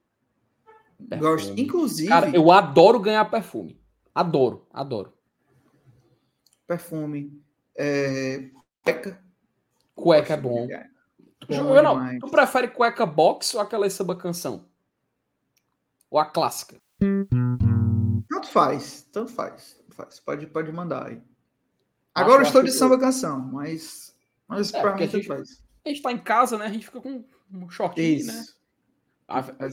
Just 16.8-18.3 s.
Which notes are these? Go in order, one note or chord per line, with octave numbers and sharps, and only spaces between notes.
G3
B2
G2 A#2